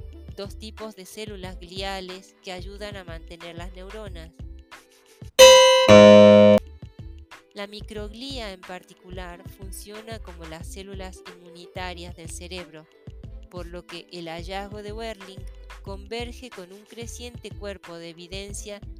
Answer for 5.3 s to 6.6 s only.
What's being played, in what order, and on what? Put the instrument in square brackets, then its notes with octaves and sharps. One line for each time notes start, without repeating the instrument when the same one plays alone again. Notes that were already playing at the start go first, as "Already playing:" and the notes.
[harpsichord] C5 B5
G#2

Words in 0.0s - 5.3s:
dos tipos de células gliales que ayudan a mantener las neuronas.